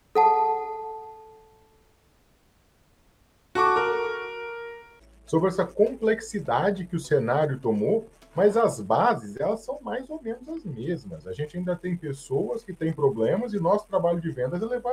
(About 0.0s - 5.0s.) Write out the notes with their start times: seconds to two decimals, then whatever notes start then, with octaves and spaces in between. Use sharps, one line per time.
0.15 A4 F#5 A5
3.55 F#4 A4 C#6 D6
3.76 A#4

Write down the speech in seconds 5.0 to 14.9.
sobre essa complexidade que o cenário tomou, mas as bases, elas são mais ou menos as mesmas. A gente ainda tem pessoas que têm problemas e nosso trabalho de vendas é levar